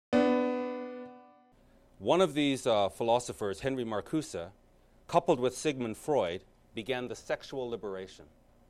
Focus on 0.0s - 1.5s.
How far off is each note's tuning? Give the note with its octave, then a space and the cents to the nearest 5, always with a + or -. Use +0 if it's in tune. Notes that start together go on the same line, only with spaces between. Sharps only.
B3 +15 D4 +0